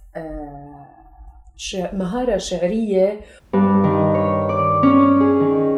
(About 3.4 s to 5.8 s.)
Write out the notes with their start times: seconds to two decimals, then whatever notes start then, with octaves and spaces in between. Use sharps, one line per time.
3.53 G2
3.84 D#3
4.14 C#5
4.49 D5
4.83 C#4
5.20 G#4
5.40 D#3